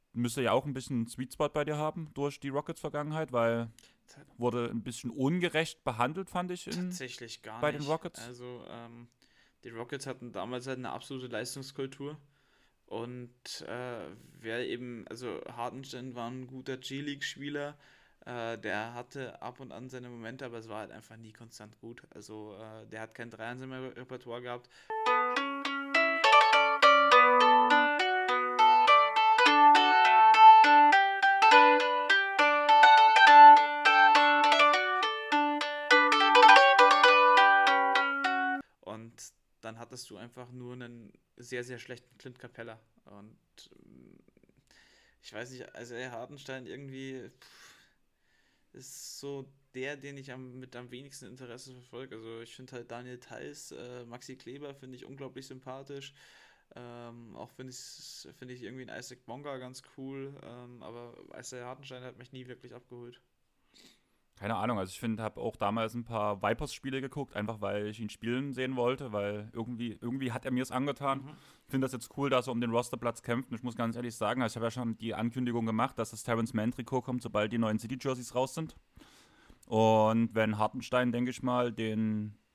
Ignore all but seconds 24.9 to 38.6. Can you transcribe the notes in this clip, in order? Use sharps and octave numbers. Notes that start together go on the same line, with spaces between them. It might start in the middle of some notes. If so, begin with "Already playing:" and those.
Already playing: A4
B3
C#4
C#4
E4
A4 C#5
D5
C#5
C#4 D5
C#4 D5
B3
A4
D4
F#4
B3
A4
A3 D5
A4
B4
D4 A4
F#4 A4
A3
A4
D4
G4
G4
A4
D4 B4
D4
G4
D4 D5
A4
F#5
A4
G5
D4 A5
D4
A4 G5
D4 C#6
D4
E5
D5
F#4
A4
D4
D4
D4 B4
A4
G4
B4
A4
G4 B4
C#5
D4 B4
C#5
D4 B4
G4
C#4
C#4
F#4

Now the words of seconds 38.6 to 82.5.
Und dann hattest du einfach nur einen sehr, sehr schlechten Clint Capella. Und ähm, ich weiß nicht, also der Hartenstein irgendwie pff, ist so der, den ich am, mit am wenigsten Interesse verfolge. Also ich finde halt Daniel Theiss, äh, Maxi Kleber finde ich unglaublich sympathisch. Ähm, auch finde ich, finde ich irgendwie einen Isaac Bonga ganz cool. Ähm, aber Isaiah Hartenstein hat mich nie wirklich abgeholt. Keine Ahnung, also ich finde, habe auch damals ein paar Vipers-Spiele geguckt, einfach weil ich ihn spielen sehen wollte, weil irgendwie, irgendwie hat er mir es angetan. Mhm. Ich finde das jetzt cool, dass er um den Rosterplatz kämpft. Und ich muss ganz ehrlich sagen, also ich habe ja schon die Ankündigung gemacht, dass das Terrence Mann-Trikot kommt, sobald die neuen City-Jerseys raus sind. Und wenn Hartenstein, denke ich mal, den